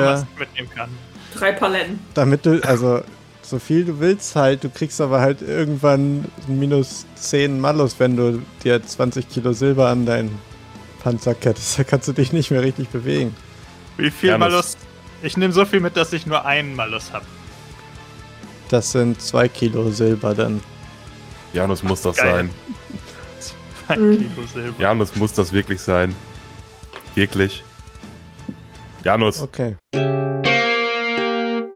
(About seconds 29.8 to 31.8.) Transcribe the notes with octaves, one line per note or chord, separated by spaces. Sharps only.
C#3 G4 E5
A#3 C5 C#6 D6
G4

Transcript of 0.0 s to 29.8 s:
dir, ich mitnehmen kann? Drei Paletten. damit du, also so viel du willst halt, du kriegst aber halt irgendwann minus 10 Malus, wenn du dir 20 Kilo Silber an deinen Panzer kettest. Da kannst du dich nicht mehr richtig bewegen. Wie viel Janus. Malus Ich nehme so viel mit, dass ich nur einen Malus habe. Das sind zwei Kilo Silber dann. Janus muss das Geil. sein. Zwei. Kilo Silber. Janus muss das wirklich sein. Wirklich. Janus, Okay.